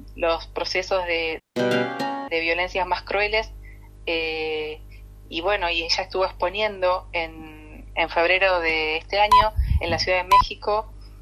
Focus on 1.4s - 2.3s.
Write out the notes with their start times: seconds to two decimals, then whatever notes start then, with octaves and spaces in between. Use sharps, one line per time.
1.56 B2 G3
1.71 C#4 G4 F5
1.99 C#4 A#5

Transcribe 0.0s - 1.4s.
los procesos de,